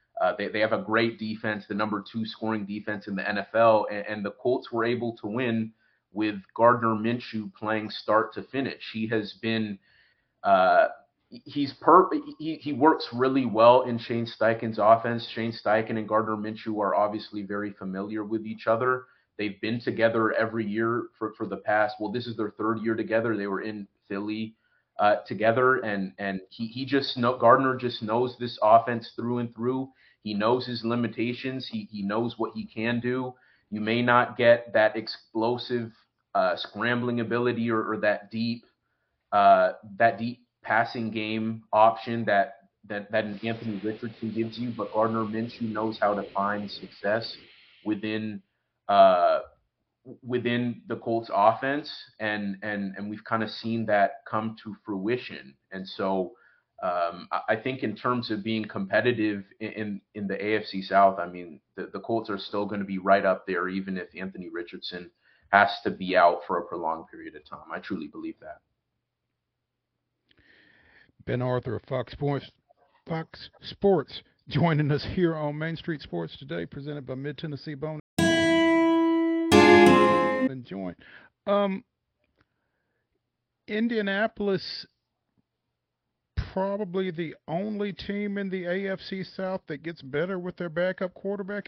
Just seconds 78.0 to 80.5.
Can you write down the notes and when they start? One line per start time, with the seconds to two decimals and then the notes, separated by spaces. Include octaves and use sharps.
78.18 E4
79.51 G#3 D4 F4 G#4
79.86 C4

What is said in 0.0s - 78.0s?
Uh, they, they have a great defense, the number two scoring defense in the NFL, and, and the Colts were able to win with Gardner Minshew playing start to finish. He has been uh, he's per he, he works really well in Shane Steichen's offense. Shane Steichen and Gardner Minshew are obviously very familiar with each other. They've been together every year for, for the past. Well, this is their third year together. They were in Philly uh, together, and and he he just know Gardner just knows this offense through and through. He knows his limitations. He he knows what he can do. You may not get that explosive uh, scrambling ability or, or that deep uh, that deep passing game option that that that an Anthony Richardson gives you, but Gardner Minshew knows how to find success within uh, within the Colts offense, and and and we've kind of seen that come to fruition. And so um, I think in terms of being competitive in in the AFC South, I mean the, the Colts are still going to be right up there, even if Anthony Richardson has to be out for a prolonged period of time. I truly believe that. Ben Arthur of Fox Sports, Fox Sports joining us here on Main Street Sports today, presented by Mid Tennessee Bone